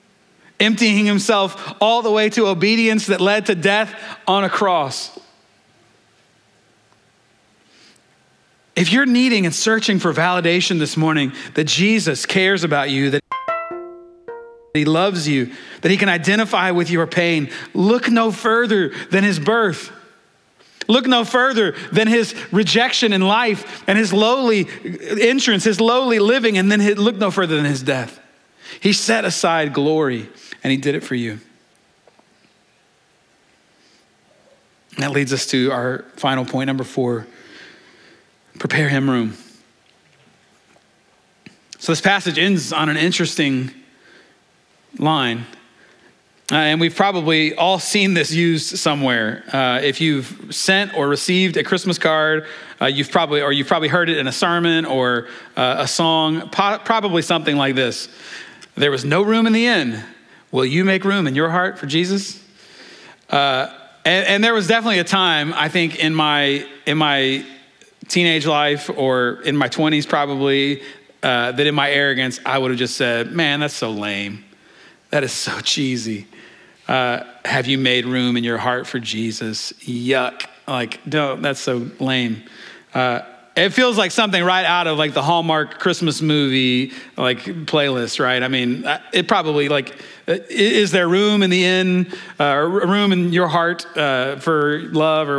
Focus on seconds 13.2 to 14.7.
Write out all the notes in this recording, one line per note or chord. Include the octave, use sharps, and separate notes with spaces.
C6
E5
F4
A#4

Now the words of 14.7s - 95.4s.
he loves you, that he can identify with your pain, look no further than his birth. Look no further than his rejection in life and his lowly entrance, his lowly living, and then look no further than his death. He set aside glory and he did it for you. that leads us to our final point, number four prepare him room. So this passage ends on an interesting line. Uh, and we've probably all seen this used somewhere. Uh, if you've sent or received a Christmas card, uh, you've probably, or you've probably heard it in a sermon or uh, a song, po- probably something like this. There was no room in the inn. Will you make room in your heart for Jesus? Uh, and, and there was definitely a time, I think, in my in my teenage life or in my 20s probably, uh, that in my arrogance, I would have just said, Man, that's so lame. That is so cheesy. Uh, have you made room in your heart for Jesus? Yuck. Like, no, that's so lame. Uh, it feels like something right out of like the Hallmark Christmas movie like playlist, right? I mean, uh, it probably like is there room in the inn, uh, room in your heart uh, for love or